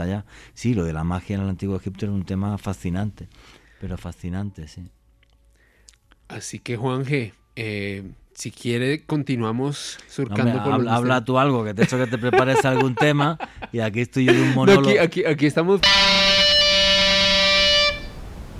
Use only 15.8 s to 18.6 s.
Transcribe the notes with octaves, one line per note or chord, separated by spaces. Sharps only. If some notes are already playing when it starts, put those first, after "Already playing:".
D5 B5